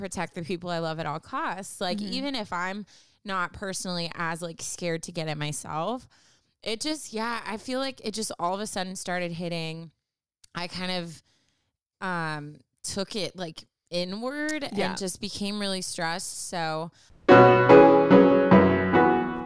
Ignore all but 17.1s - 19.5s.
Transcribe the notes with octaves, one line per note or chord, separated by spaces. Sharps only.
B2 B3 F#4 C#5
E3 C#4 G#4 B4
F#3 C#4 G#4 B4
F#2 F#3 E4 B4
E3 B3 F#4 B4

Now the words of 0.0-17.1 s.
protect the people I love at all costs. Like Mm-hmm. even if I'm not personally as like scared to get it myself, it just yeah i feel like it just all of a sudden started hitting i kind of um took it like inward Yeah. and just became really stressed so